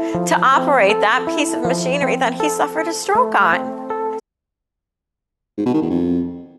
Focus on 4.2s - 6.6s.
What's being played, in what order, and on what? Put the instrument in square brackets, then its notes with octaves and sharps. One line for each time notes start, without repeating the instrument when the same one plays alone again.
[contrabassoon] G#2
B2
D#3
E2
F2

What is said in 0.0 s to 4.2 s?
to operate that piece of machinery that he suffered a stroke on.